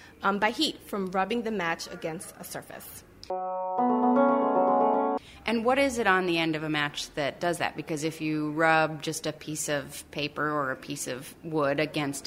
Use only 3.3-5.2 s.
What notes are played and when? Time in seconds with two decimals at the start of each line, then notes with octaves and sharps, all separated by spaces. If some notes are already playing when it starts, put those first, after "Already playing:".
Already playing: F#3
3.78 B3
3.89 A3
4.02 B3
4.16 C#4
4.28 A3
4.42 G#3
4.55 F#3
4.67 G#3
4.80 A3
4.94 C#4